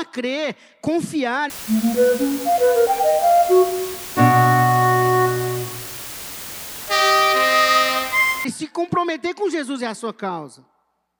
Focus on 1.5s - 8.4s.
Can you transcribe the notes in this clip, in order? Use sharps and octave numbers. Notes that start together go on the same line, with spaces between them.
A3
A#3
B4
C#4
F5
B4
A#4
G5
D#5
F5
F#4
B2 D4 F#4
G4 D#5
C4
C6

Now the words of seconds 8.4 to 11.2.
e se comprometer com Jesus e a sua causa.